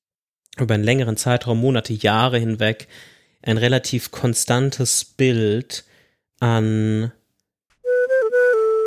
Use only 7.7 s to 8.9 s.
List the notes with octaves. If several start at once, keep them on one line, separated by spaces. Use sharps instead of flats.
B4
C5
A4
B4
A4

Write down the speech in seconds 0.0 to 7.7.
über einen längeren Zeitraum, Monate, Jahre hinweg, ein relativ konstantes Bild an